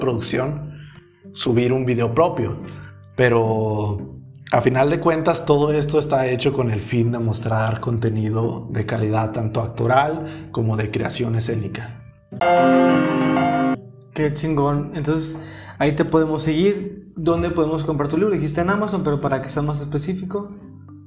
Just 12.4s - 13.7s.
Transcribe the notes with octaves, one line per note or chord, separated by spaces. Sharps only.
F3 F5
C3
F3
D#3
C3
D#3
D#3 F5
C3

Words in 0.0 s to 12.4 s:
producción subir un video propio. Pero a final de cuentas, todo esto está hecho con el fin de mostrar contenido de calidad, tanto actoral como de creación escénica.